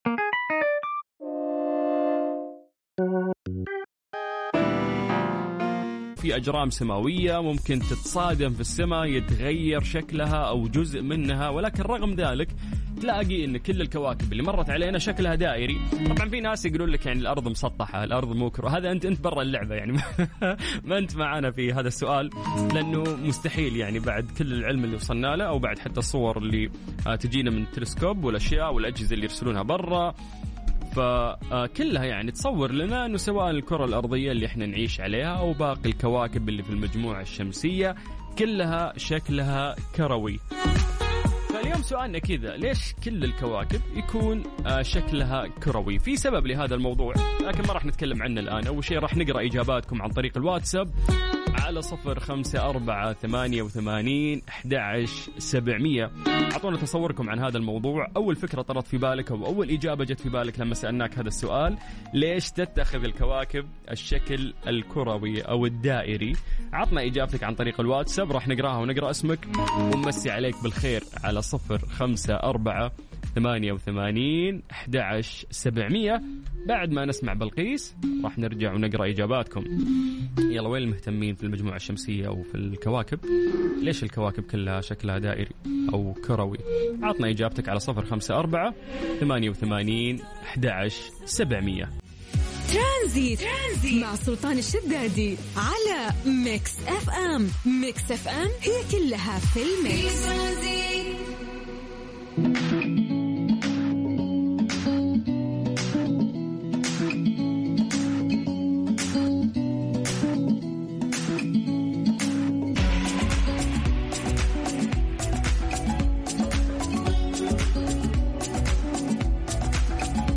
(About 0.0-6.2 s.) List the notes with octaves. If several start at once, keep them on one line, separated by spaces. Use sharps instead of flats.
A#3
G#4
B5
D#4
D5
D6
D4 F4 C5 D#5
F#3
F#2
G4
G#4 D#5 G5
D2 A#2 E3 G3 B3 D4 E4
D2 F3
A#3 F4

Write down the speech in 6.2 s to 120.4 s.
في أجرام سماوية ممكن تتصادم في السماء يتغير شكلها أو جزء منها ولكن رغم ذلك تلاقي إن كل الكواكب اللي مرت علينا شكلها دائري. طبعا في ناس يقولون لك يعني الأرض مسطحة الأرض مو كره هذا أنت أنت برا اللعبة يعني. ما أنت معنا في هذا السؤال لأنه مستحيل يعني بعد كل العلم اللي وصلنا له أو بعد حتى الصور اللي آه، تجينا من التلسكوب والأشياء والأجهزة اللي يرسلونها برا. فكلها يعني تصور لنا إنه سواء الكرة الأرضية اللي إحنا نعيش عليها أو باقي الكواكب اللي في المجموعة الشمسية كلها شكلها كروي. فاليوم سؤالنا كذا ليش كل الكواكب يكون آه، شكلها كروي؟ في سبب لهذا الموضوع لكن ما راح نتكلم عنه الآن. أول شيء راح نقرأ إجاباتكم عن طريق الواتساب. على صفر خمسة أربعة ثمانية وثمانين أحد سبعمية. أعطونا تصوركم عن هذا الموضوع. أول فكرة طرت في بالك أو أول إجابة جت في بالك لما سألناك هذا السؤال ليش تتخذ الكواكب الشكل الكروي أو الدائري؟ عطنا إجابتك عن طريق الواتساب راح نقراها ونقرأ اسمك. ونمسي عليك بالخير على صفر خمسة أربعة ثمانية وثمانين أحد سبعمية. بعد ما نسمع بلقيس راح نرجع ونقرأ إجاباتكم. يلا وين المهتمين في المجموعة الشمسية أو في الكواكب؟ ليش الكواكب كلها شكلها دائري أو كروي؟ عطنا إجابتك على صفر خمسة أربعة ثمانية وثمانين أحد سبعمية. ترانزيت. ترانزيت مع سلطان الشدادي على Mix FM. Mix FM هي كلها في في الميكس ترانزيت.